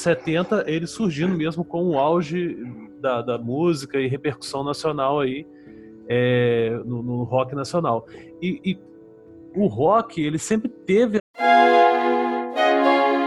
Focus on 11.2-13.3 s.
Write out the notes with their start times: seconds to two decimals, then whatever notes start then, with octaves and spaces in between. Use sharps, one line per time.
11.42 B3 F4 G#4 F5 G#5
12.56 C#4 F4 G#4 D#5 F#5
12.85 C#5 F5